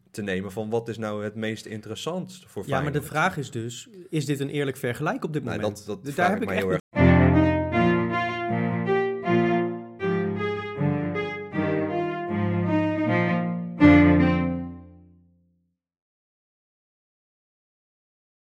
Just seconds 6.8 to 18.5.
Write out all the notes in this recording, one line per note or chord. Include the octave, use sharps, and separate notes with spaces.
F2 C3 F3 D4
D#4
A#2 F3 F4
F4
A#2 F3
G4
A#2 F3 F4
G#2 F3 G4
G#4
G2 D3 F3
G#4
G2 D#3 G4
F4
G#2 F3
D#4
A#2 F3
F2 D3 F3 D4
C4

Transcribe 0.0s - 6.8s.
te nemen van wat is nou het meest interessant voor Ja, maar Feyenoord. de vraag is dus, is dit een eerlijk vergelijk op dit Nou, moment? dat, dat Daar vraag heb ik mij echt heel af.